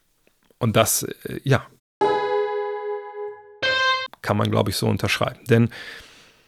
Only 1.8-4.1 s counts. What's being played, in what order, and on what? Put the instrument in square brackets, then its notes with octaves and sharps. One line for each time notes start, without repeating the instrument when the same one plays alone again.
[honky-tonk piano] G#4 B4
[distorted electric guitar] C5 C6